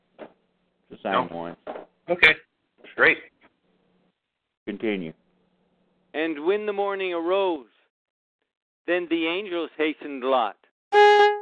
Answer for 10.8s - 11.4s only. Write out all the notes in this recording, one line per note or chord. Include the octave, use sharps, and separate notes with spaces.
G#4